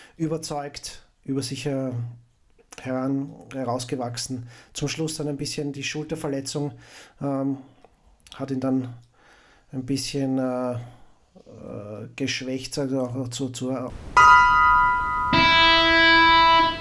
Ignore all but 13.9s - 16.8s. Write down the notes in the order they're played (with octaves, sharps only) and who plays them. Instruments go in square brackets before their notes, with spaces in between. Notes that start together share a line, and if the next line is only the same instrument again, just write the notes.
[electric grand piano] B5 D#6 F6
[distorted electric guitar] E4